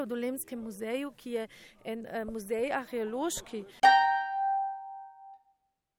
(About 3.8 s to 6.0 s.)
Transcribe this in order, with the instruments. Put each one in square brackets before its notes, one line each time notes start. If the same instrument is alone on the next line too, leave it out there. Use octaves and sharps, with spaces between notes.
[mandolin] G5 A#5